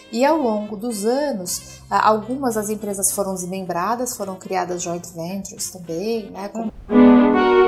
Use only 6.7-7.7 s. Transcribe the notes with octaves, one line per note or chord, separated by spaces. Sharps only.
G#3 B3 D4
F#4 A#4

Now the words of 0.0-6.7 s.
E ao longo dos anos, algumas das empresas foram desmembradas, foram criadas joint ventures também, né? como uhum.